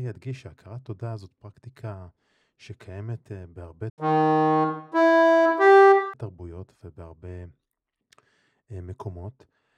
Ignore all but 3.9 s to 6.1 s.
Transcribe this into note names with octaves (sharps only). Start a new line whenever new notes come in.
D#3
E4
G4